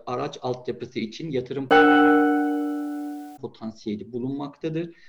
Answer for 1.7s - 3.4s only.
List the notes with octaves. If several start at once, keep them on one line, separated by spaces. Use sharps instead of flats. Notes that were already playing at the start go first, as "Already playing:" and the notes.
D4 A#4 F#5 G5 E6 F#6